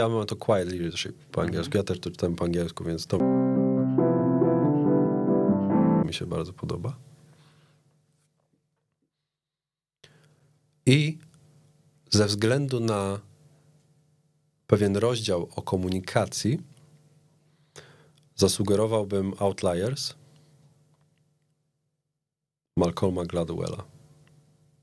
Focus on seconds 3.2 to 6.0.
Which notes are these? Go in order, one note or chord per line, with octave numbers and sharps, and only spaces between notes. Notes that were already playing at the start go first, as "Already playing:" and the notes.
Already playing: C3 G3 C4
C3
G3 C4
C3
F3 B3 E4
C3
F3 B3 E4
D3
G3 B3 E4
D3
G3 B3 E4
G2
E3 A3 C4